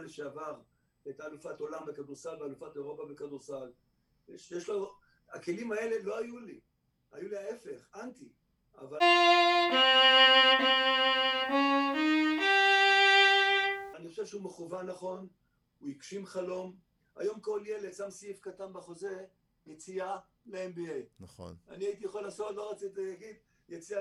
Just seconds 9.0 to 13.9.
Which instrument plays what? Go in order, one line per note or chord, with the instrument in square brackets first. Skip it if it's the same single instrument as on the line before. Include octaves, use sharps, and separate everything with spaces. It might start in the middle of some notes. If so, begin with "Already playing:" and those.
Already playing: [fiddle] F4
C4
C4
C#4
D#4
G4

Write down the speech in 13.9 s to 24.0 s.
אני חושב שהוא מכוון נכון, הוא הגשים חלום. היום כל ילד שם סעיף קטן בחוזה, יציאה ל-MBA. נכון. אני הייתי יכול לעשות, לא רציתי להגיד, יציאה